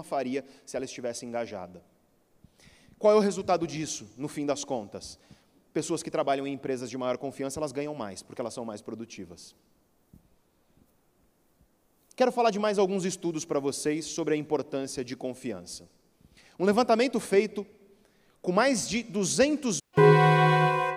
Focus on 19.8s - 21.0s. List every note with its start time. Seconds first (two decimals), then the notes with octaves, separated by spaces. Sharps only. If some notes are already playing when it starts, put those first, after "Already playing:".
19.97 D#3 F#4 G#4 B4 C5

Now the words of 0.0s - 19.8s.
faria se ela estivesse engajada. Qual é o resultado disso, no fim das contas? Pessoas que trabalham em empresas de maior confiança, elas ganham mais, porque elas são mais produtivas. Quero falar de mais alguns estudos para vocês sobre a importância de confiança. Um levantamento feito com mais de 200